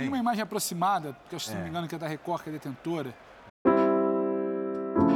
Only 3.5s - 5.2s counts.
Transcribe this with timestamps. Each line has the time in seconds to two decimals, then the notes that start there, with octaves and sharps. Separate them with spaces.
3.65 G3 C4 E4
4.96 C#3 F3 A3 C4 E4